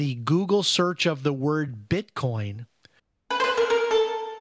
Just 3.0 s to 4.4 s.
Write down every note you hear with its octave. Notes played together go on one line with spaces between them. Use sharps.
B4
C5
B4
A#4
A#4
A4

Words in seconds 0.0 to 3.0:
the Google search of the word Bitcoin